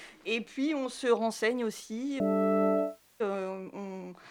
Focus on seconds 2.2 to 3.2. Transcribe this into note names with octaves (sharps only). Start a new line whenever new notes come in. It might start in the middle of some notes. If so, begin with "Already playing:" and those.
Already playing: G3 D4 A4 E5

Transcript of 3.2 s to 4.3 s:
On,